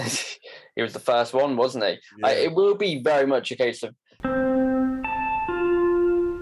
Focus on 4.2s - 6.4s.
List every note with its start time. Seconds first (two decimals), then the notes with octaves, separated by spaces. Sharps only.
4.25 C4
5.04 A5
5.48 F4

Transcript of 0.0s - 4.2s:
he was the first one, wasn't he? Like, it will be very much a case of